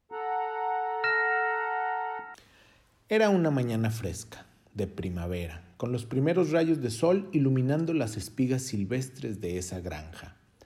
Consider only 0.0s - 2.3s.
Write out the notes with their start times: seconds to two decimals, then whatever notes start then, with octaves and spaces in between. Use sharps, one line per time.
0.12 A4 F#5 A#5
1.04 F6 A#6 E7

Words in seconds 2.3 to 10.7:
Era una mañana fresca, de primavera, con los primeros rayos de sol iluminando las espigas silvestres de esa granja.